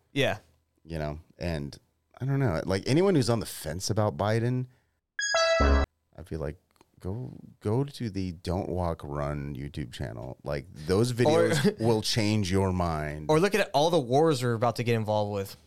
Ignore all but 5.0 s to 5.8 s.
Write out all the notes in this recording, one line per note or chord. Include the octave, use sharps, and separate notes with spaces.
G#6
E5
C#2